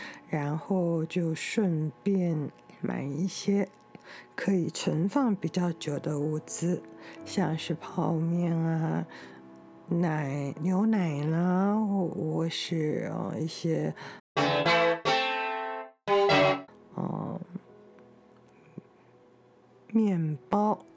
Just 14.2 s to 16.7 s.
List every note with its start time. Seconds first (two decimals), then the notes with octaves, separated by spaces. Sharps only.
14.37 E2 C#3 A3
14.66 E3 A3 E4
15.05 A3 C4 A4
16.08 G3
16.29 C#3 F#3 E5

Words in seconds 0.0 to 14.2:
然后就顺便买一些可以存放比较久的物资，像是泡面啊、奶、牛奶啦，或是呃一些